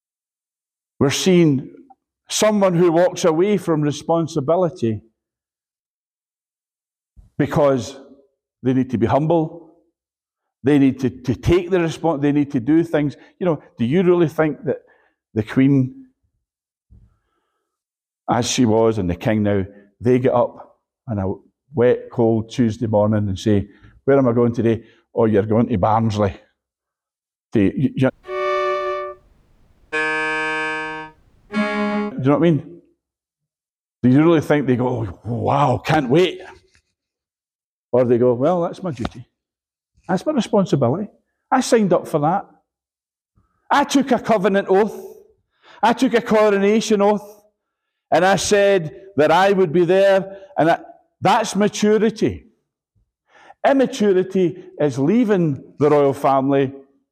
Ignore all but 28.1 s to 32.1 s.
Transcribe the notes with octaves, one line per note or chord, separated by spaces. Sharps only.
F#4 D5
D#3
G#3 C#4